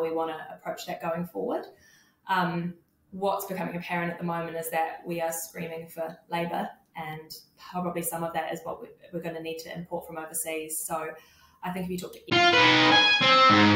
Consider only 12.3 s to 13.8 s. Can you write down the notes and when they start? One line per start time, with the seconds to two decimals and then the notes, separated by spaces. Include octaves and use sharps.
12.33 F4
12.54 D#4 B4
12.92 G#5
13.21 C4
13.50 G#2